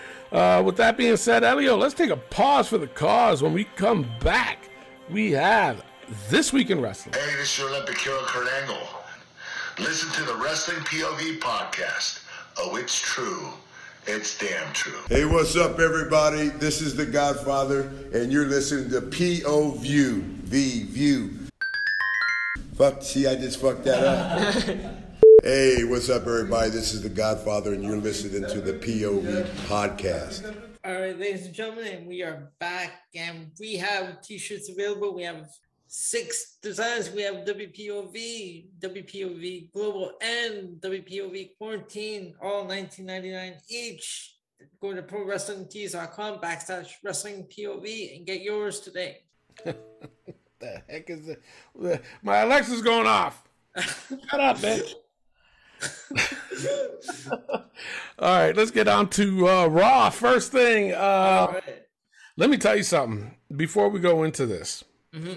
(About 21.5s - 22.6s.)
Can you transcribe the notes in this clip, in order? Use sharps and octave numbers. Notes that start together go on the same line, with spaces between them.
G6
G#6
A6
C6 A#6
B6
F6
C7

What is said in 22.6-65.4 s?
Fuck, see, I just fucked that up. hey, what's up, everybody? This is the Godfather, and you're listening to the POV podcast. All right, ladies and gentlemen, and we are back, and we have t-shirts available. We have six designs. We have WPOV, WPOV Global, and WPOV Quarantine, all 19.99 each. Go to ProWrestlingTees.com backslash Wrestling POV and get yours today. the heck is it? My Alexa's going off. Shut up, bitch. All right, let's get on to uh, Raw. First thing, uh, right. let me tell you something before we go into this.